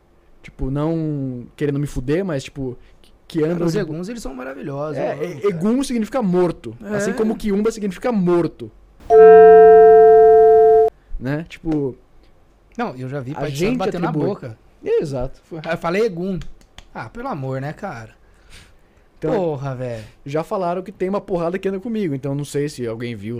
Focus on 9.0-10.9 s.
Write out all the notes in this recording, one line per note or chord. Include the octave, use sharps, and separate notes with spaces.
A4 F5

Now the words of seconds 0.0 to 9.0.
Tipo, não querendo me fuder, mas tipo, que- que Cara, os Eguns, eles são maravilhosos. É, amo, é. Egum significa morto. É. Assim como Kiumba significa morto.